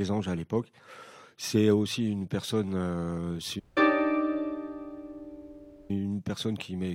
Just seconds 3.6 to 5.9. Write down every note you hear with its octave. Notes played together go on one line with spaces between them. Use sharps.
D4 D#4 G4 A4 D5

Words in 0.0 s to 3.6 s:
les Anges à l'époque. C'est aussi une personne, euh, c'est